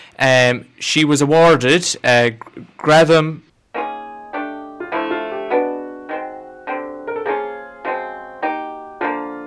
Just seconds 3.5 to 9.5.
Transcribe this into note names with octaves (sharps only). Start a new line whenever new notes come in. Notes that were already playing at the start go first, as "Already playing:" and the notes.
A#3 C#4 D#4 F4 G#4
A3 D4 G4
F4
D3 F3 A3 E4
F4
G4
G#3 B3 D4 F#4
D#3 G#3 C4
D3 G3 C4
A#4
A4
F3 A#3 C#4 F4 G#4
C#3 F3 G#3 C4 F#4
A#3 D#4 G4
D3 F3 A#3 F4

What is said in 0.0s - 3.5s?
um, she was awarded a Gradam